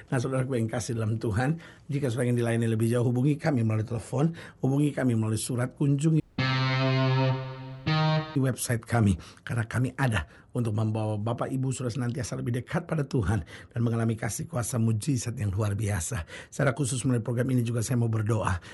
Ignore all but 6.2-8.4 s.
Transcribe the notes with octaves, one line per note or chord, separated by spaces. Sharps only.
C3
D#3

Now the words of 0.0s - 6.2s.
Nah, saudara yang kasih dalam Tuhan, jika saudara ingin dilayani lebih jauh, hubungi kami melalui telepon, hubungi kami melalui surat, kunjungi